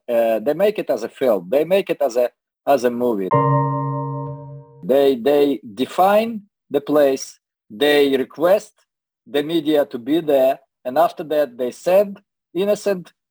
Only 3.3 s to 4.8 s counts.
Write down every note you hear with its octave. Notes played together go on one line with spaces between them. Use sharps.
C#3 A#4 D5 A#5 C6